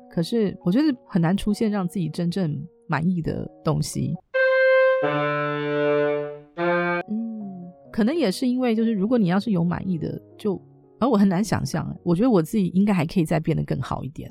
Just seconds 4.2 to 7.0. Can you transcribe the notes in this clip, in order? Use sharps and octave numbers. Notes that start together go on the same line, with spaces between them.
C5
D3
F3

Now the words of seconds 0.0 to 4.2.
可是我觉得很难出现让自己真正满意的东西。